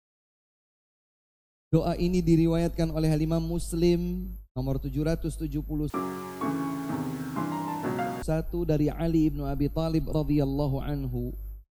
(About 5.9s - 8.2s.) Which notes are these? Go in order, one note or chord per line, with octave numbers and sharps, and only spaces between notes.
F#2 C#3 F#3 D6
D2 C#3 E3 C#6
E2 C3 D#3
G2 E3 C6
A#5
A5
C#2 B2 F#3
F5